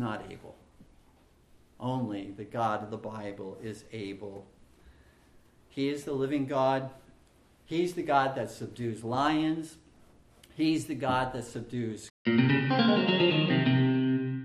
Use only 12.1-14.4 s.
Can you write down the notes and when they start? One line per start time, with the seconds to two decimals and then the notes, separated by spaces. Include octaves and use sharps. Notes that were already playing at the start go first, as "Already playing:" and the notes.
12.27 A#2
12.38 C3
12.50 C#3
12.71 C4
12.79 A#3
12.88 G#3
12.97 F#3
13.08 F#3
13.20 F3
13.31 D#3
13.50 C3
13.66 C3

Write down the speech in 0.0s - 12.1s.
not able. Only the God of the Bible is able. He is the living God. He's the God that subdues lions. He's the God that subdues